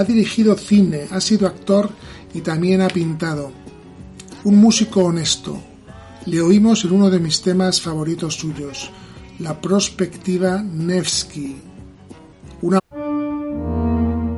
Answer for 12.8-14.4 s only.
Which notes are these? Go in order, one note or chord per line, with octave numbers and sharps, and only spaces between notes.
D4
E2 A#3